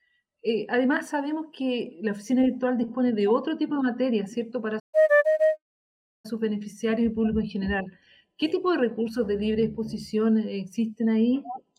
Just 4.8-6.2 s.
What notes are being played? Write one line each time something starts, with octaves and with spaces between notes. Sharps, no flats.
D#5
D5
D#5
D#5